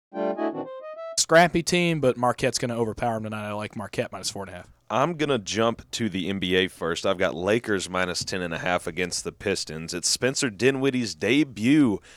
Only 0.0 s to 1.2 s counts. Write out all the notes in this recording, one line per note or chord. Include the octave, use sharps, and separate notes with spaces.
G3 A3 D4 F4 G5
A3 D4 E4 F#4 D#5 G#5
A#2 D#3 E3 C4 D4 F#4
C5
D#5
E5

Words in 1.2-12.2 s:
scrappy team, but Marquette's going to overpower them tonight. I like Marquette minus four and a half. I'm gonna jump to the NBA first. I've got Lakers minus ten and a half against the Pistons. It's Spencer Dinwiddie's debut